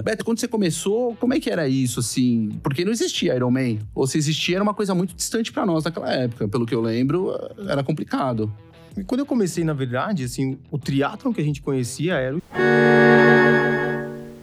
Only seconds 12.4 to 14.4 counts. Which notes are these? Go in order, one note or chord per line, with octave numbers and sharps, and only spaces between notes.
D3 A#3 F#4 G#4 G#6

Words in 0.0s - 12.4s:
Beto, quando você começou, como é que era isso, assim? Porque não existia Ironman. Ou se existia, era uma coisa muito distante para nós naquela época. Pelo que eu lembro, era complicado. E quando eu comecei, na verdade, assim, o triatlon que a gente conhecia era o